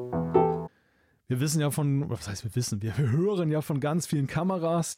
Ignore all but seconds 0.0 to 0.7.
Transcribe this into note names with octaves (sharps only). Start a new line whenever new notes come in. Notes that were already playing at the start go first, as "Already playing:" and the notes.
Already playing: B2
E2
E2 G4 A4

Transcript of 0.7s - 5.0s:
Wir wissen ja von, was heißt wir wissen, wir hören ja von ganz vielen Kameras,